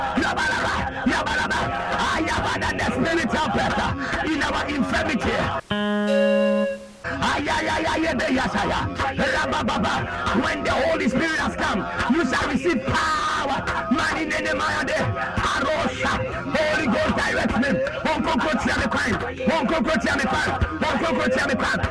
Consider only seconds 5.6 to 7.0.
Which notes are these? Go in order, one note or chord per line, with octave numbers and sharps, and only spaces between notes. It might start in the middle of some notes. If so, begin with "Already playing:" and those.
G#3
C#5